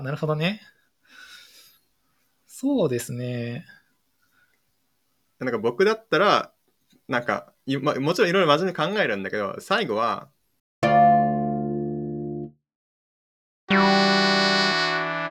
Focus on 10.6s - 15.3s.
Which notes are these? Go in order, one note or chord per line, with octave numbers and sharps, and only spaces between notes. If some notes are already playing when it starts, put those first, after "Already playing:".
D2 F4 D5
E3 G3 D4 F#4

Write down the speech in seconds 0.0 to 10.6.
なるほどね。そうですね。なんか僕だったら、なんか、いまあ、もちろんいろいろ真面目に考えるんだけど、最後は、